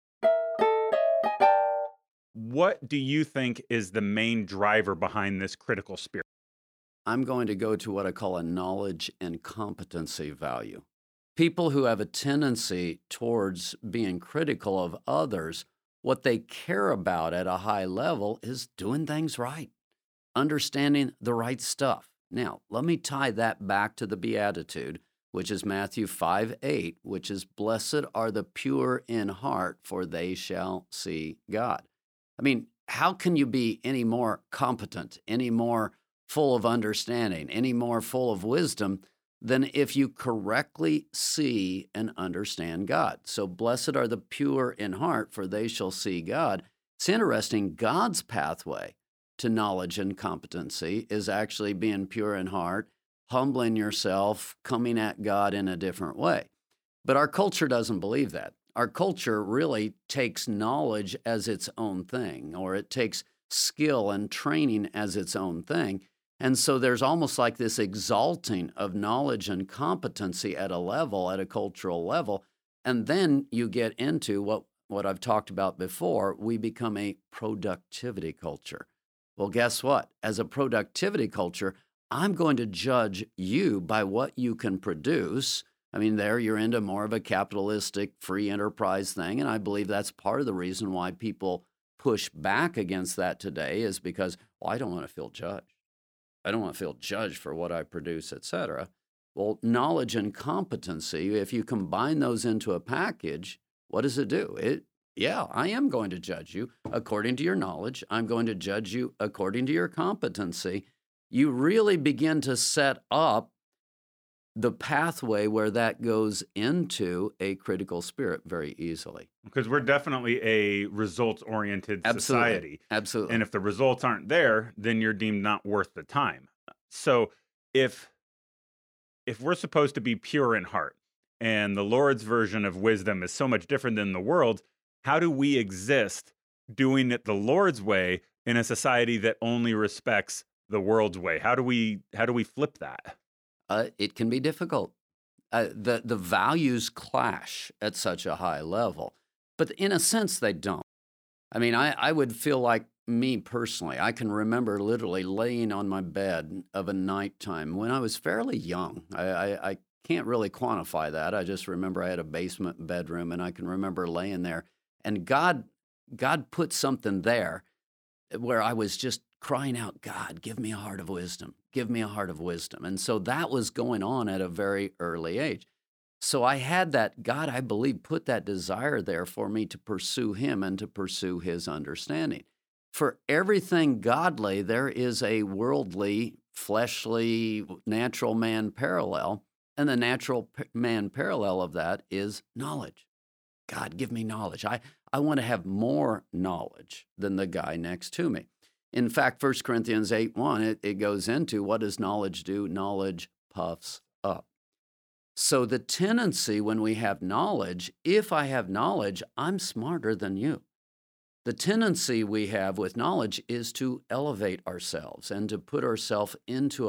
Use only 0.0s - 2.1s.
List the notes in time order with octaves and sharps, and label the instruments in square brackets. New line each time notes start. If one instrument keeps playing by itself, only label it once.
[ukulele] A#4 E5
A4 D#5
C#5 D#5 E5
D#5 G#5
A#4 D5 G5 A5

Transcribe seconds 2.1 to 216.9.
What do you think is the main driver behind this critical spirit? I'm going to go to what I call a knowledge and competency value. People who have a tendency towards being critical of others, what they care about at a high level is doing things right, understanding the right stuff. Now, let me tie that back to the Beatitude, which is Matthew 5 8, which is, Blessed are the pure in heart, for they shall see God. I mean, how can you be any more competent, any more full of understanding, any more full of wisdom than if you correctly see and understand God? So, blessed are the pure in heart, for they shall see God. It's interesting, God's pathway to knowledge and competency is actually being pure in heart, humbling yourself, coming at God in a different way. But our culture doesn't believe that. Our culture really takes knowledge as its own thing, or it takes skill and training as its own thing. And so there's almost like this exalting of knowledge and competency at a level, at a cultural level. And then you get into what, what I've talked about before. We become a productivity culture. Well, guess what? As a productivity culture, I'm going to judge you by what you can produce. I mean, there you're into more of a capitalistic free enterprise thing. And I believe that's part of the reason why people push back against that today is because, well, I don't want to feel judged. I don't want to feel judged for what I produce, et cetera. Well, knowledge and competency, if you combine those into a package, what does it do? It yeah, I am going to judge you according to your knowledge. I'm going to judge you according to your competency. You really begin to set up the pathway where that goes into a critical spirit very easily. Because we're definitely a results oriented society. Absolutely. And if the results aren't there, then you're deemed not worth the time. So if if we're supposed to be pure in heart and the Lord's version of wisdom is so much different than the world, how do we exist doing it the Lord's way in a society that only respects the world's way? How do we how do we flip that? Uh, it can be difficult. Uh, the the values clash at such a high level, but in a sense they don't. I mean, I, I would feel like me personally. I can remember literally laying on my bed of a nighttime when I was fairly young. I, I, I can't really quantify that. I just remember I had a basement bedroom, and I can remember laying there and God, God put something there where I was just crying out, God, give me a heart of wisdom. Give me a heart of wisdom. And so that was going on at a very early age. So I had that, God, I believe, put that desire there for me to pursue Him and to pursue His understanding. For everything godly, there is a worldly, fleshly, natural man parallel. And the natural man parallel of that is knowledge. God, give me knowledge. I, I want to have more knowledge than the guy next to me. In fact, 1 Corinthians 8 1, it, it goes into what does knowledge do? Knowledge puffs up. So the tendency when we have knowledge, if I have knowledge, I'm smarter than you. The tendency we have with knowledge is to elevate ourselves and to put ourselves into